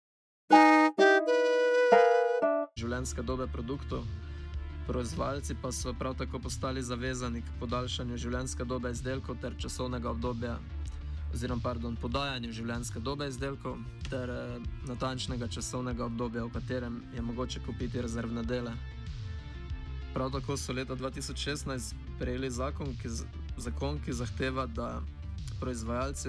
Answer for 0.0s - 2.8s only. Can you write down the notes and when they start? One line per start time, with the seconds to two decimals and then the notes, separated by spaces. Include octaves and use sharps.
0.50 D#4 B4 G#5 A#5
0.98 D#4 E4 G4 D#5
1.27 B4
1.92 G#4 A#4 F5
2.42 D4 E5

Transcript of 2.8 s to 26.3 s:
življenjske dobe produktov, proizvajalci pa so prav tako postali zavezani k podaljšanju življenjske dobe izdelkov ter časovnega obdobja oziroma pardon, podajanju življenjske dobe izdelkov ter eh, natančnega časovnega obdobja, v katerem je mogoče kupiti rezervne dele. Prav tako so leta 2016 prejeli zakon, ki, zakon, ki zahteva, da proizvajalci